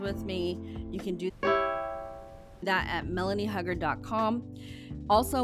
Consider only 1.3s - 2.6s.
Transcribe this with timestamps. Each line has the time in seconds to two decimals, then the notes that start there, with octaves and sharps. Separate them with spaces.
1.43 E4 G4 C#5